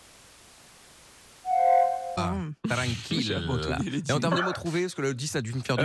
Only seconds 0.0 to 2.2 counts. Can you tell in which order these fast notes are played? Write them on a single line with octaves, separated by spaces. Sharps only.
F#5 F5 C5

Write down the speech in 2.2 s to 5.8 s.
va. hein. Tranquille. Et en termes de mots trouvés, parce que le 10 a dû me faire du